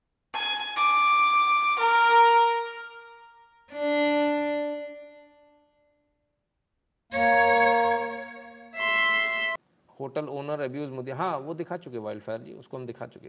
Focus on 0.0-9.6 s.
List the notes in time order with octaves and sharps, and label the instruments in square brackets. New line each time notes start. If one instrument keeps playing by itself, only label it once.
[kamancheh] G#5
D6
A#4
[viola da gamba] D4
[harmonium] A#3 [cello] C#5
[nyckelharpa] E5 C6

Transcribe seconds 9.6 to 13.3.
होटल ओनर अब्यूज मुद्दे हाँ वो दिखा चुके वाइल्ड फायर जी, उसको हम दिखा चुके